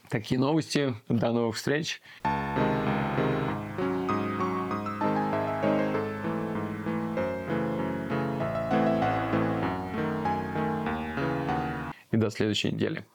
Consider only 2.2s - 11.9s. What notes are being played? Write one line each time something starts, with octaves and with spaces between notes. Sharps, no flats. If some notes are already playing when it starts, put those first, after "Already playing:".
C#2 A5
C3 D#3 G#3
C#2
C3 D#3 G#3
G#2
F#3 C#4
G#2 D#6
F#3 C#4 C#6
G#2 D#6
E6
D#3 G#3 C4 D#4 A5
G#5
G#2 E5
E5
D#3 G#3 C4 D#4 C#5
C5
G#2 A4
E3 A3
G#2
E3 A3
F#2 C5
C#3 E3 A3
F#2
C#3 E3 A3
A1 E5
E5
A2 E3 A3 C4 F#5
E5
A1 F#5
A2 E3 A3 C4
F#2
D#3 A3
F#2 G#5
D#3 A3
D#2
C#3 E3
D#2 F#5